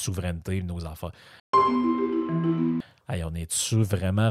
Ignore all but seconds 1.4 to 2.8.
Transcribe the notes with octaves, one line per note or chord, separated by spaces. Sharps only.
G4 C6
B3
E4
G4
E4
E3
E4
B3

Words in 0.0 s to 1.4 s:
souveraineté, nos affaires